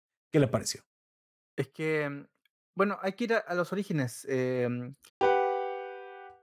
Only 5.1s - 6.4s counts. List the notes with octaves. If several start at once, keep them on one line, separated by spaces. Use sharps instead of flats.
G4 B4 F#5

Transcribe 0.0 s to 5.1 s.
¿Qué le pareció? Es que, mm, bueno, hay que ir a, los orígenes. Eh,